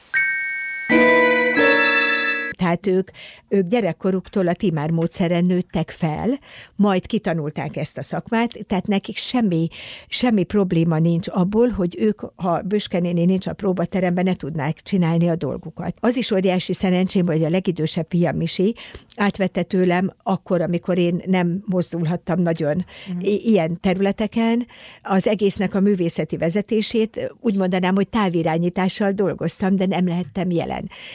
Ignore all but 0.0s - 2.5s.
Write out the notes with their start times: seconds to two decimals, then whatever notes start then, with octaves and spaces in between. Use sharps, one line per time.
0.14 G6 A#6 C#7
0.90 A#3 D#4 E4 B4 B6 D7
1.57 D4 A#4 C#5 E6 G#6 A6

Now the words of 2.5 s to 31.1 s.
Tehát ők, ők gyerekkoruktól a timár módszeren nőttek fel, majd kitanulták ezt a szakmát, tehát nekik semmi, semmi probléma nincs abból, hogy ők, ha Böskenéni nincs a próbateremben, ne tudnák csinálni a dolgukat. Az is óriási szerencsém, hogy a legidősebb fiam Misi átvette tőlem akkor, amikor én nem mozdulhattam nagyon mm. ilyen területeken, az egésznek a művészeti vezetését úgy mondanám, hogy távirányítással dolgoztam, de nem lehettem jelen.